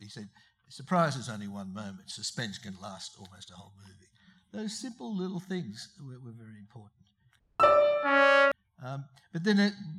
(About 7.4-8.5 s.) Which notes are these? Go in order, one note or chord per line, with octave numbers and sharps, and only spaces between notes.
D5 E6
C#4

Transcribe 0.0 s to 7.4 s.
He said Surprise is only one moment. Suspense can last almost a whole movie. Those simple little things were, were very important.